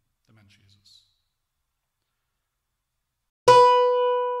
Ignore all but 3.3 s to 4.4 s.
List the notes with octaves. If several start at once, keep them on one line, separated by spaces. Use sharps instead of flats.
B4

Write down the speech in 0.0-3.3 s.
der Mensch Jesus?